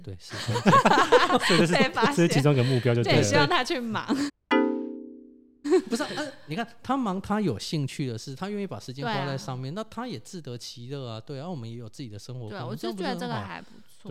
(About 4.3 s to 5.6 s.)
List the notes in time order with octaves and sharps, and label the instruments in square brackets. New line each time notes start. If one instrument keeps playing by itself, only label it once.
[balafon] B3 C#4 D#4 G4 A4 C5